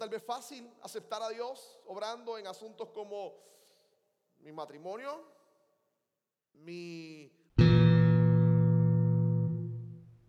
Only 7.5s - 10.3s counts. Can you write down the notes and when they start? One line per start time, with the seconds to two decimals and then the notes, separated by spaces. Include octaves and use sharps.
7.58 A#2 E3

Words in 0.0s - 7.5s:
tal vez fácil aceptar a Dios obrando en asuntos como mi matrimonio, mi